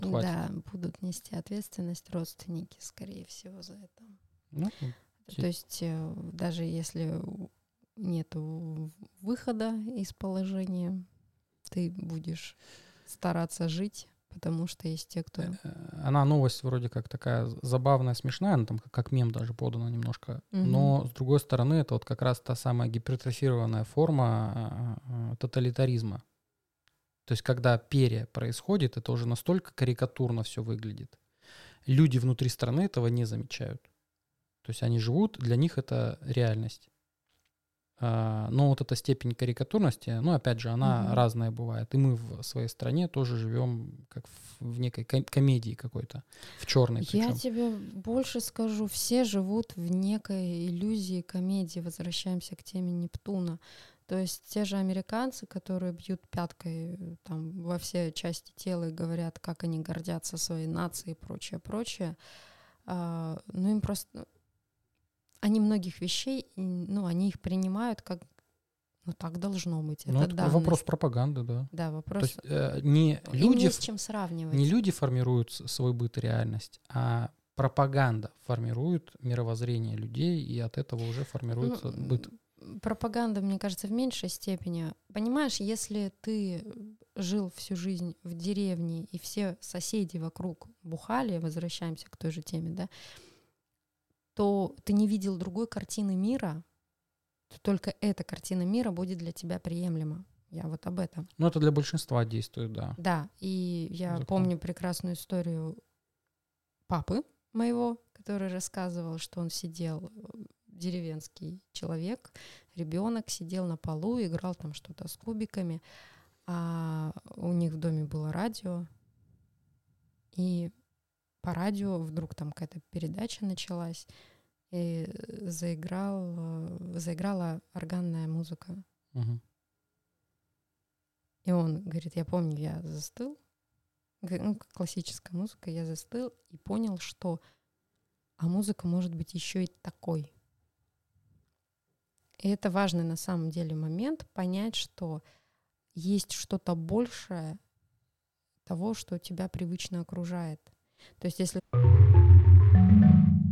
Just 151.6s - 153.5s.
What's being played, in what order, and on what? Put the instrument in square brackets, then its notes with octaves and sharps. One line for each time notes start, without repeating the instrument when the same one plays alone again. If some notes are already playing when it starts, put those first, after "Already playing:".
[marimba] B2
F#2
G#2
F2
F#2
F#2
G#2
F#3
G#3
D#3 F#3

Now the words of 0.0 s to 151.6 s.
отхватят. Да, будут нести ответственность родственники, скорее всего, за это. Ну, то есть э, даже если нет выхода из положения, ты будешь стараться жить, потому что есть те, кто... Э, она новость вроде как такая забавная, смешная, она там как мем даже подана немножко, угу. но с другой стороны это вот как раз та самая гипертрофированная форма э, тоталитаризма. То есть когда перья происходит, это уже настолько карикатурно все выглядит. Люди внутри страны этого не замечают. То есть они живут, для них это реальность. А, но вот эта степень карикатурности, ну, опять же, она угу. разная бывает. И мы в своей стране тоже живем как в, некой комедии какой-то, в черной. Я причем. тебе больше скажу, все живут в некой иллюзии комедии. Возвращаемся к теме Нептуна. То есть те же американцы, которые бьют пяткой там во все части тела и говорят, как они гордятся своей нацией и прочее, прочее, Uh, ну им просто они многих вещей, ну, они их принимают как ну так должно быть. Ну, это, это вопрос пропаганды, да. Да, вопрос. То есть, э, не люди, не с чем сравнивать. Не люди формируют свой быт и реальность, а пропаганда формирует мировоззрение людей, и от этого уже формируется ну, быт. Пропаганда, мне кажется, в меньшей степени. Понимаешь, если ты жил всю жизнь в деревне, и все соседи вокруг бухали, возвращаемся к той же теме, да, то ты не видел другой картины мира, то только эта картина мира будет для тебя приемлема. Я вот об этом. Ну, это для большинства действует, да. Да, и я Закон. помню прекрасную историю папы моего, который рассказывал, что он сидел, э, деревенский человек, ребенок, сидел на полу, играл там что-то с кубиками, а у них в доме было радио, и по радио вдруг там какая-то передача началась, и заиграл, э, заиграла органная музыка. Мгм. И он говорит, я помню, я застыл, ну, классическая музыка, я застыл и понял, что а музыка может быть еще и такой. И это важный на самом деле момент понять, что есть что-то большее того, что тебя привычно окружает. То есть, если